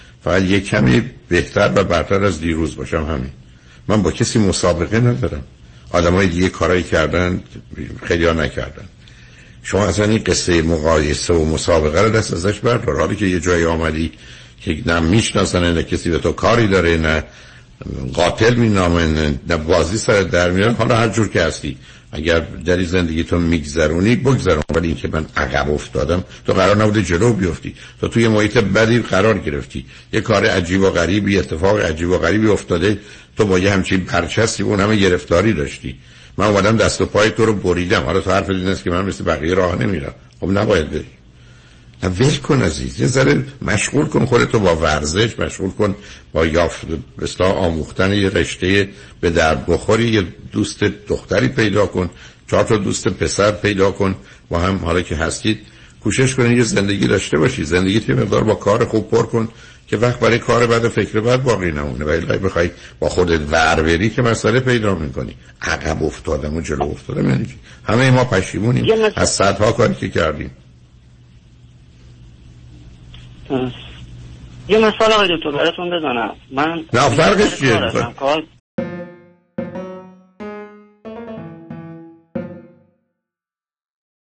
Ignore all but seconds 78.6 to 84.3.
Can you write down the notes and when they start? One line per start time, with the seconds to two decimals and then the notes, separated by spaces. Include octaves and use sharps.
78.78 F3
79.58 F3
79.75 F#3
80.40 G#3
81.05 A3
81.16 A#3
81.27 A3
81.37 E3
81.70 E3
82.35 F3